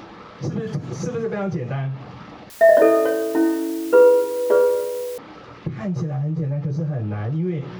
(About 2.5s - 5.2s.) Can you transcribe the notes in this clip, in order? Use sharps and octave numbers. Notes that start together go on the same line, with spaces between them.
E5
D#5
C#4 E4 A4 D5
C#5
C#4 E4 A4
F4 G#4 B4
F4 G#4 B4 D5